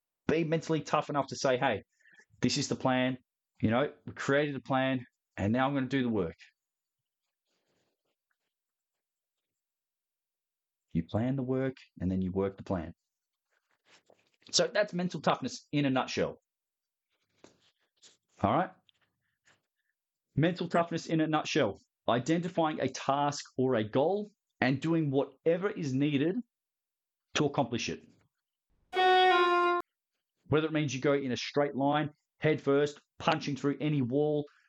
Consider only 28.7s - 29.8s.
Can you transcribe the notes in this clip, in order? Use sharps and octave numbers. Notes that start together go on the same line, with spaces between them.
F#4
F4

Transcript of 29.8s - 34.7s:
Whether it means you go in a straight line, head first, punching through any wall